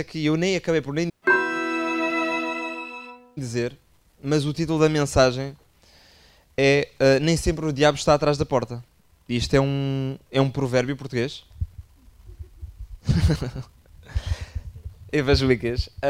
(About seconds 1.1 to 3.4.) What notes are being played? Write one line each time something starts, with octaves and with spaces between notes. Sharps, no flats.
B3 E4 F#4 E5 B5 E6 G6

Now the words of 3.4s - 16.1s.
dizer, mas o título da mensagem é uh, Nem sempre o diabo está atrás da porta. Isto é um, é um provérbio português. Evangélicas.